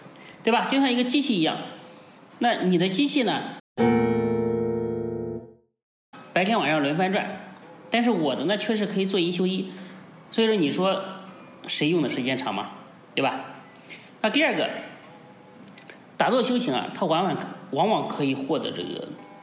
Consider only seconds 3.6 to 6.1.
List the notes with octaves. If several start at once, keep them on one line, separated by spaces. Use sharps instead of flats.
E2 A#2 A3 A#4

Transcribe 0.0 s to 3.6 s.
对吧？就像一个机器一样，那你的机器呢，